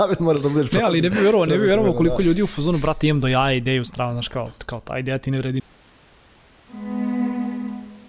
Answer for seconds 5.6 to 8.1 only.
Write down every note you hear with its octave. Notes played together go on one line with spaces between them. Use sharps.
G#3 B3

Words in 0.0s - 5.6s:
savjet mora da budeš Ne, ali ne bi verovao, ne bi verovao koliko ljudi u fazonu, brate, imam do jaja ideju strava, znaš, kao, kao ta ideja ti ne vredi